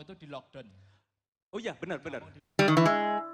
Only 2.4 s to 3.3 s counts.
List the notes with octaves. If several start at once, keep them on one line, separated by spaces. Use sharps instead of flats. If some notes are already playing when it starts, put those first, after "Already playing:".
G3
D#3
E3
G#3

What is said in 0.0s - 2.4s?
itu di lockdown. Oh iya benar benar.